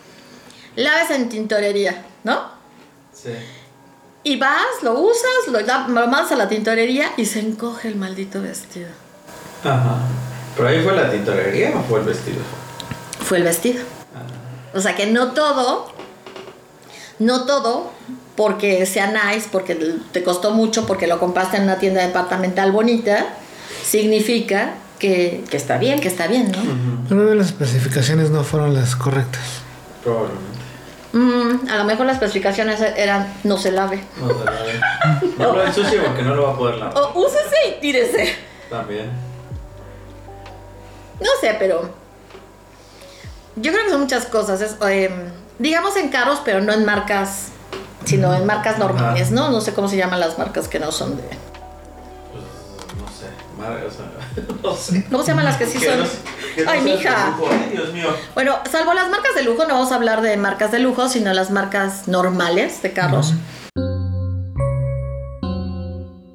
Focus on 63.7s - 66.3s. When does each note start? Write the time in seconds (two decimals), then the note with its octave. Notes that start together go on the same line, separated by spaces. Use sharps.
63.76 F#2 C4
64.56 C2 C3 C#5
65.43 F2 F#3 C4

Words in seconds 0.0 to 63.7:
La ves en tintorería, ¿no? Sí. Y vas, lo usas, lo, lo mandas a la tintorería y se encoge el maldito vestido. Ajá. ¿Pero ahí fue la tintorería o fue el vestido? Fue el vestido. O sea que no todo, no todo, porque sea nice, porque te costó mucho, porque lo compraste en una tienda departamental bonita, significa que, Que está bien. que está bien, ¿no? Ujú. Pero las especificaciones no fueron las correctas. Probablemente. Mm, a lo mejor las especificaciones eran no se lave. No se la ve. No lo ensucie porque no lo va a poder lavar. O úsese y tírese. También. No sé, pero yo creo que son muchas cosas. Es, em, digamos en carros, pero no en marcas, sino en marcas normales, ¿no? No sé cómo se llaman las marcas que no son de... Pues no sé. Madre, o sea, no sé. ¿Cómo se llaman las que sí Que son? no- que no Ay, sean mija. Ay, Dios mío. Bueno, salvo las marcas de lujo, no vamos a hablar de marcas de lujo, sino las marcas normales de carros.